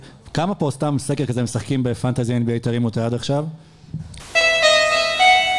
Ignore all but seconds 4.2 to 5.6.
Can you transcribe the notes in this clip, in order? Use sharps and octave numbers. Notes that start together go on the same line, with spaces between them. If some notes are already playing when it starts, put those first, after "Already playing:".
E5
D#5
E5
F#5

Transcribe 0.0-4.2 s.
כמה פה סתם סקר כזה משחקים ב fantasy NBA תרימו אותה עד עכשיו?